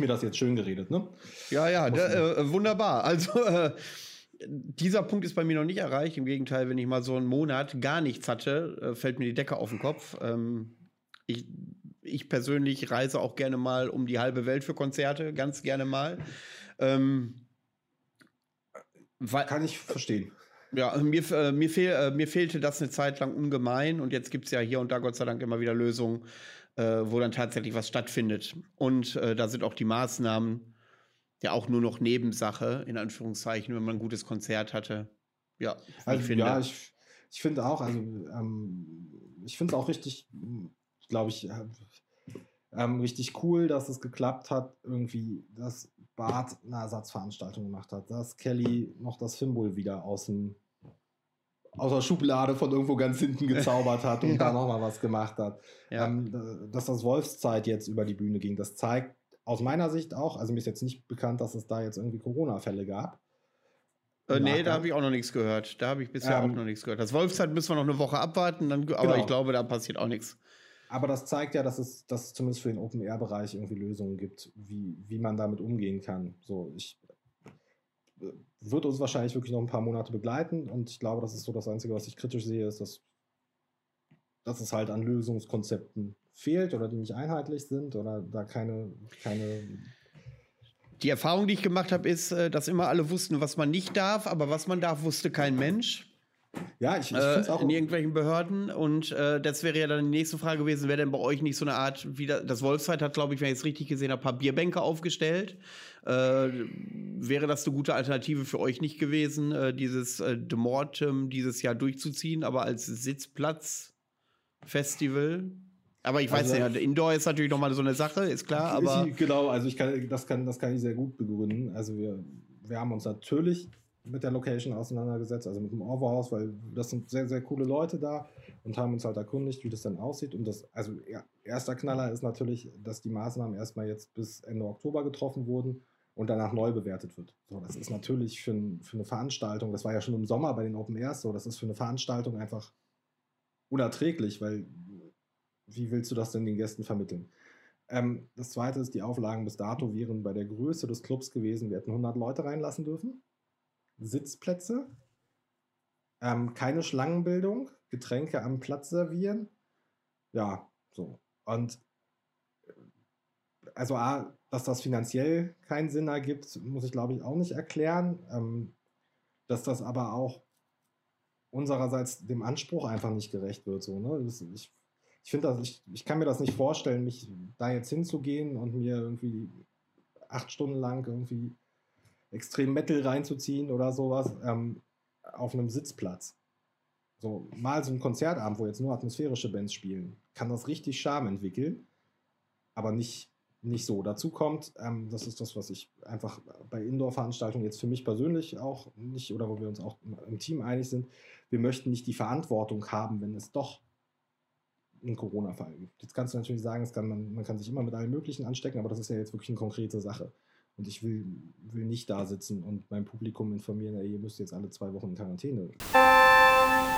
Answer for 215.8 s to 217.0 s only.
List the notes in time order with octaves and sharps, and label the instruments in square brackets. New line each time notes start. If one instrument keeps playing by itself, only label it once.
[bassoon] C4 [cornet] A5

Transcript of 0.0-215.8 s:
mir das jetzt schön geredet, ne? Ja, ja, der, äh, wunderbar. Also äh, dieser Punkt ist bei mir noch nicht erreicht. Im Gegenteil, wenn ich mal so einen Monat gar nichts hatte, äh, fällt mir die Decke auf den Kopf. Ähm, ich, ich persönlich reise auch gerne mal um die halbe Welt für Konzerte, ganz gerne mal. Ähm, Kann ich verstehen. Ja, mir, äh, mir, fehl, äh, mir fehlte das eine Zeit lang ungemein und jetzt gibt es ja hier und da Gott sei Dank immer wieder Lösungen, äh, wo dann tatsächlich was stattfindet. Und äh, da sind auch die Maßnahmen ja auch nur noch Nebensache, in Anführungszeichen, wenn man ein gutes Konzert hatte. Ja, also, ich finde. Ja, ich, ich finde auch, also ähm, ich finde es auch richtig, glaube ich, äh, ähm, richtig cool, dass es geklappt hat, irgendwie, dass Bart eine Ersatzveranstaltung gemacht hat, dass Kelly noch das Fimbul wieder aus dem aus der Schublade von irgendwo ganz hinten gezaubert hat und ja. da nochmal was gemacht hat. Ja. Ähm, dass das Wolfszeit jetzt über die Bühne ging, das zeigt aus meiner Sicht auch, also mir ist jetzt nicht bekannt, dass es da jetzt irgendwie Corona-Fälle gab. Äh, nee, da habe ich auch noch nichts gehört. Da habe ich bisher ähm, auch noch nichts gehört. Das Wolfszeit müssen wir noch eine Woche abwarten, dann, aber genau. ich glaube, da passiert auch nichts. Aber das zeigt ja, dass es, dass es zumindest für den Open-Air-Bereich irgendwie Lösungen gibt, wie, wie man damit umgehen kann. So, ich äh, wird uns wahrscheinlich wirklich noch ein paar Monate begleiten und ich glaube, das ist so das Einzige, was ich kritisch sehe, ist, dass, dass es halt an Lösungskonzepten fehlt oder die nicht einheitlich sind oder da keine, keine die Erfahrung, die ich gemacht habe, ist, äh, dass immer alle wussten, was man nicht darf, aber was man darf, wusste kein Mensch. Ja, ich, ich äh, auch. In irgendwelchen Behörden. Und äh, das wäre ja dann die nächste Frage gewesen, wäre denn bei euch nicht so eine Art, wie das, Wolfsheit hat, glaube ich, wenn ich es richtig gesehen habe, ein paar Bierbänke aufgestellt. Äh, wäre das eine gute Alternative für euch nicht gewesen, äh, dieses äh, De Mortem dieses Jahr durchzuziehen, aber als Sitzplatz-Festival? Aber ich weiß also, ja, Indoor ist natürlich nochmal so eine Sache, ist klar, aber. Genau, also ich kann, das kann, das kann ich sehr gut begründen. Also wir, wir haben uns natürlich mit der Location auseinandergesetzt, also mit dem Overhaus, weil das sind sehr, sehr coole Leute da und haben uns halt erkundigt, wie das dann aussieht. Und das, also ja, erster Knaller ist natürlich, dass die Maßnahmen erstmal jetzt bis Ende Oktober getroffen wurden und danach neu bewertet wird. So, das ist natürlich für, für eine Veranstaltung, das war ja schon im Sommer bei den Open Airs so, das ist für eine Veranstaltung einfach unerträglich, weil wie willst du das denn den Gästen vermitteln? Ähm, das zweite ist, die Auflagen bis dato wären bei der Größe des Clubs gewesen, wir hätten 100 Leute reinlassen dürfen. Sitzplätze, ähm, keine Schlangenbildung, Getränke am Platz servieren. Ja, so. Und also A, dass das finanziell keinen Sinn ergibt, muss ich glaube ich auch nicht erklären. Ähm, dass das aber auch unsererseits dem Anspruch einfach nicht gerecht wird. So, ne? Das, ich ich finde das, ich, ich kann mir das nicht vorstellen, mich da jetzt hinzugehen und mir irgendwie acht Stunden lang irgendwie extrem Metal reinzuziehen oder sowas ähm, auf einem Sitzplatz. So, mal so ein Konzertabend, wo jetzt nur atmosphärische Bands spielen, kann das richtig Charme entwickeln, aber nicht, nicht so. Dazu kommt, ähm, das ist das, was ich einfach bei Indoor-Veranstaltungen jetzt für mich persönlich auch nicht, oder wo wir uns auch im Team einig sind, wir möchten nicht die Verantwortung haben, wenn es doch einen Corona-Fall gibt. Jetzt kannst du natürlich sagen, kann man, man kann sich immer mit allem Möglichen anstecken, aber das ist ja jetzt wirklich eine konkrete Sache. Und ich will, will nicht da sitzen und mein Publikum informieren, ey, ihr müsst jetzt alle zwei Wochen in Quarantäne